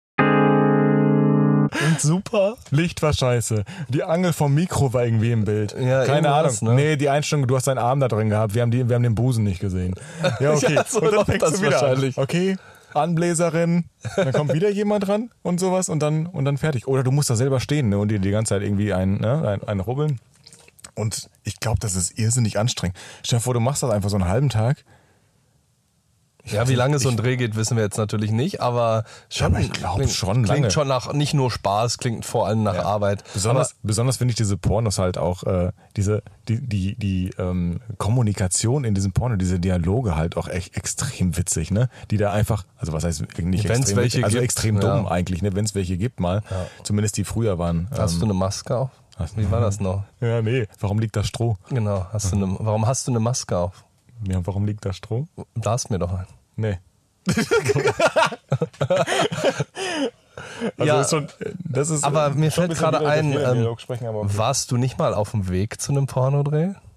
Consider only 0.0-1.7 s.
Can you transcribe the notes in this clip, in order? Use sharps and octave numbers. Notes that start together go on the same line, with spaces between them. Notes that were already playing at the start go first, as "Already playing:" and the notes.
D3 G#3 C4 G#4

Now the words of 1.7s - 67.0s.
Und super. Licht war scheiße. Die Angel vom Mikro war irgendwie im Bild. Ja, Keine Ahnung. ne? Nee, die Einstellung, du hast deinen Arm da drin gehabt. Wir haben, die, wir haben den Busen nicht gesehen. Ja, okay. Ja, so und dann fängst das du wieder an. Okay, Anbläserin. Dann kommt wieder jemand ran und sowas und dann, und dann fertig. Oder du musst da selber stehen ne, und dir die ganze Zeit irgendwie ein, ne, ein, ein rubbeln. Und ich glaube, das ist irrsinnig anstrengend. Stell dir vor, du machst das einfach so einen halben Tag. Ja, wie lange so ein Dreh geht, wissen wir jetzt natürlich nicht, aber schon, aber ich glaub klingt, schon lange. Klingt schon nach, nicht nur Spaß, klingt vor allem nach Arbeit. Besonders, besonders finde ich diese Pornos halt auch, äh, diese, die, die, die ähm, Kommunikation in diesem Porno, diese Dialoge halt auch echt extrem witzig, ne? Die da einfach, also was heißt nicht Wenn's extrem welche witzig, also gibt, extrem dumm ja. eigentlich, ne? Wenn es welche gibt mal. Zumindest die früher waren. Aber hast ähm, du eine Maske auf? Wie war das noch? ja, nee, warum liegt da Stroh? Genau, hast du eine, warum hast du eine Maske auf? Ja, warum liegt da Stroh? Blas mir doch ein. Nee. also Ja, ist schon, das ist, aber äh, mir fällt gerade ein, ähm, sprechen, okay. warst du nicht mal auf dem Weg zu einem Pornodreh?